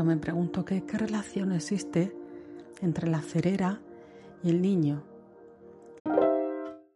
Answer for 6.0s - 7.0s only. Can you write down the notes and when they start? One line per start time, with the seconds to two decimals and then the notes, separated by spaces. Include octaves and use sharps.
6.06 D#4
6.10 F5
6.14 G4
6.17 C5
6.21 E5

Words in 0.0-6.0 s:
me pregunto qué, qué relación existe entre la cerera y el niño.